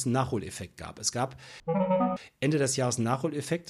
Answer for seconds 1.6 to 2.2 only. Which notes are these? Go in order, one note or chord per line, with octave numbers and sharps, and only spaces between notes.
E3
G3
F#3
F#3
B3